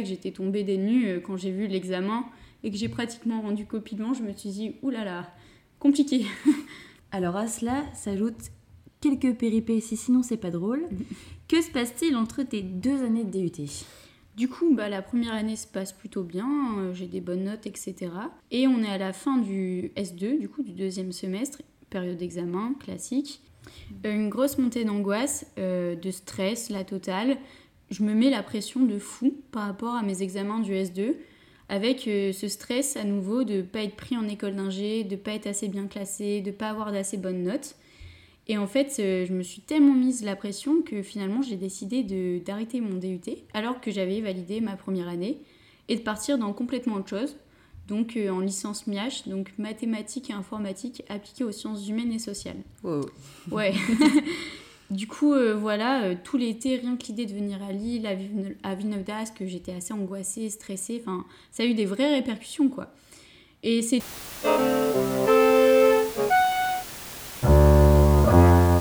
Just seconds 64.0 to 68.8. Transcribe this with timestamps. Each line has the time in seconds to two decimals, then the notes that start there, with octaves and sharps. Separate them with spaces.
64.45 A3 C4 D4 D#4 G#4 C5
64.59 D3 A3 C4
64.93 C3 G3
65.27 C4 A4
66.16 C#3 G#3 A#3
66.30 F#5
67.44 D2
68.29 F2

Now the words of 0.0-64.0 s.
que j'étais tombée des nues euh, quand j'ai vu l'examen et que j'ai pratiquement rendu copie blanche. Je me suis dit oulala, là là, compliqué. Alors à cela s'ajoutent quelques péripéties sinon c'est pas drôle. que se passe-t-il entre tes deux années de DUT du coup, bah, la première année se passe plutôt bien, euh, j'ai des bonnes notes, etc. Et on est à la fin du S2, du coup, du deuxième semestre, période d'examen classique. Euh, une grosse montée d'angoisse, euh, de stress, la totale. Je me mets la pression de fou par rapport à mes examens du S2, avec ce stress à nouveau de ne pas être pris en école d'ingé, de ne pas être assez bien classé, de ne pas avoir d'assez bonnes notes. Et en fait, euh, je me suis tellement mise la pression que finalement j'ai décidé d'arrêter mon DUT alors que j'avais validé ma première année et de partir dans complètement autre chose. Donc euh, en licence MIAH, donc mathématiques et informatique appliquées aux sciences humaines et sociales. Ouais. du coup, euh, voilà, tout l'été, rien que l'idée de venir à Lille, à Villeneuve d'Ascq, j'étais assez angoissée, stressée. Enfin, ça a eu des vraies répercussions, quoi. Et c'est